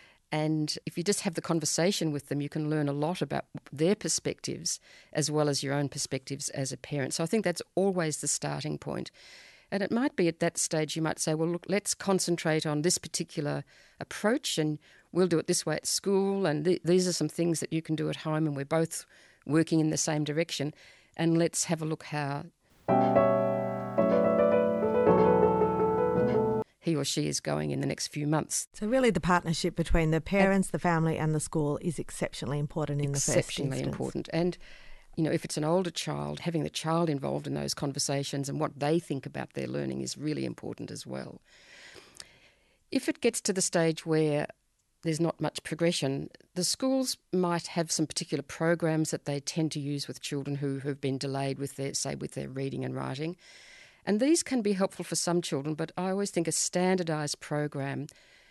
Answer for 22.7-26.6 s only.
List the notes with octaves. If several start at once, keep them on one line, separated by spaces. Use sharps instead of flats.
B2 G3 C#4 E5 G5
C#5 E5
A2 F#3 A3 C#4 C#5 E5
B4 D5
C#5 E5
B4 D5
B4 D5
A4
B4
E2 B2 F#3 A4 C#5
A4
B4
A4
A4
A4
B4
C#2 B2 A3 B4
A4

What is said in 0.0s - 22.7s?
And if you just have the conversation with them, you can learn a lot about their perspectives as well as your own perspectives as a parent. So I think that's always the starting point. And it might be at that stage you might say, well, look, let's concentrate on this particular approach and we'll do it this way at school. And th- these are some things that you can do at home, and we're both working in the same direction. And let's have a look how